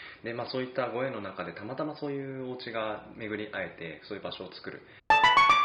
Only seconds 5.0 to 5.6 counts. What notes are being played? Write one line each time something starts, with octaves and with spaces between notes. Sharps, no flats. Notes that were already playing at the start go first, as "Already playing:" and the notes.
A5
B5
C#6
D6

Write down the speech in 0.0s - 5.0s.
で、まあ、そういったご縁の中でたまたまそういうお家が巡り会えてそういう場所を作る。